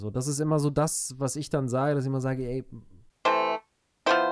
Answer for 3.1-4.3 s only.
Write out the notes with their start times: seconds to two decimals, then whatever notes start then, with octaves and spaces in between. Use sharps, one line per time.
3.25 C3 E3 A3 C5
4.06 F3 B3 E4 C5